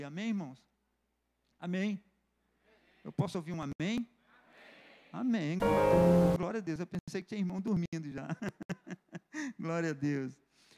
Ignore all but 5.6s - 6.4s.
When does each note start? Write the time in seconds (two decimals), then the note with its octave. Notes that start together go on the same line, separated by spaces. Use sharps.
5.61 G#2 D#3 A#4 C#5
5.77 G#4 C5
5.91 F2 C3 F3
6.21 D#3